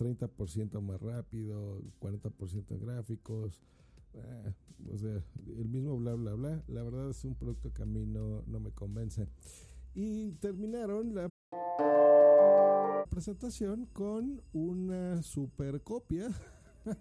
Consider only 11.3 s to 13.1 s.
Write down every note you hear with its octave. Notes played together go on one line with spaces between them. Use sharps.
F3
D3
C5
F#4
G3
G4
A#4